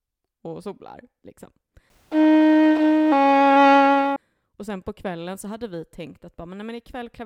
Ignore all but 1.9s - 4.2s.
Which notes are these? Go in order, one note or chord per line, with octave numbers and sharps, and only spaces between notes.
D#4
D#4
C#4